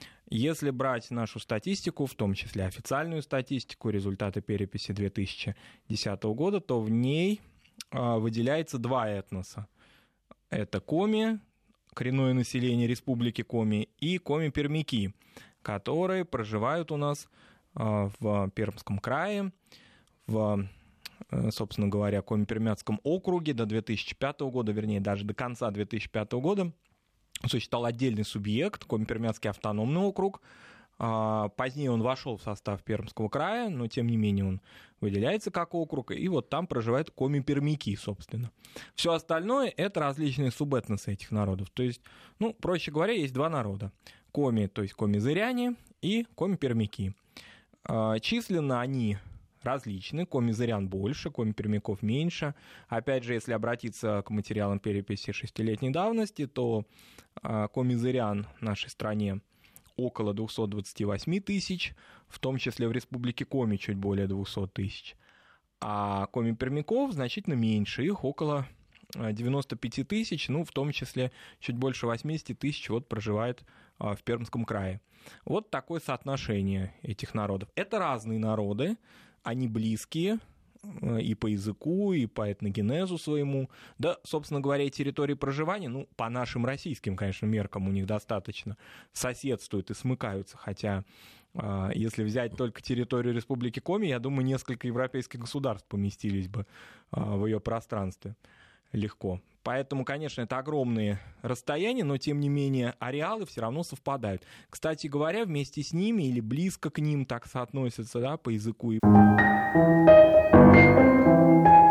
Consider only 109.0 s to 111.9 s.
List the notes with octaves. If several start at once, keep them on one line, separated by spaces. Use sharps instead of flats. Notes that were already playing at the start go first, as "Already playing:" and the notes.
G#2
G5
A#6
E3
D#5
D#5
G1
C7
C4
E3
G#5